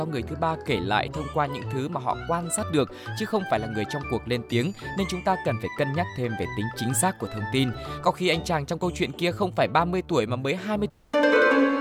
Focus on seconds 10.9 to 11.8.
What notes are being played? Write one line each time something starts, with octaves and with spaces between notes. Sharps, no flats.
D4 D5
C5
F4 A4 B4
C5
C#4 C#5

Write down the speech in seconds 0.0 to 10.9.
người thứ ba kể lại thông qua những thứ mà họ quan sát được, chứ không phải là người trong cuộc lên tiếng. Nên chúng ta cần phải cân nhắc thêm về tính chính xác của thông tin. Có khi anh chàng trong câu chuyện kia không phải 30 tuổi mà mới 20